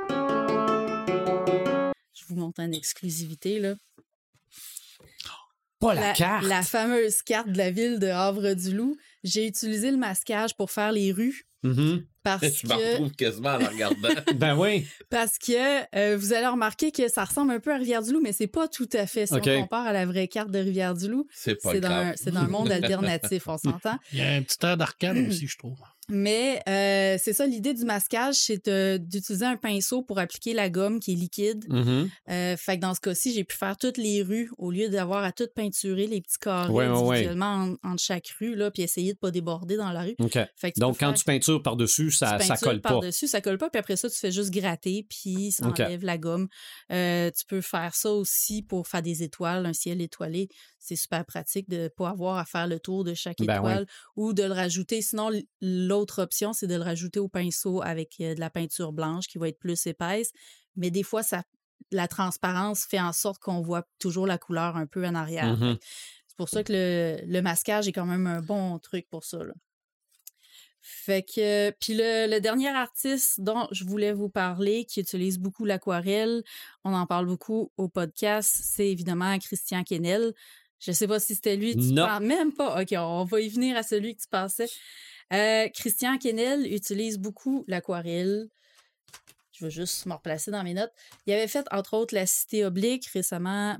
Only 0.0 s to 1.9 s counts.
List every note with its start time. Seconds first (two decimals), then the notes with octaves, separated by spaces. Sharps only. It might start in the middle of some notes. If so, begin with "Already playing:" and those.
Already playing: G4
0.09 C#4
0.29 A3
0.48 A3
0.68 A4
0.87 A4
1.07 F#3
1.26 F#3
1.47 F#3
1.66 C#4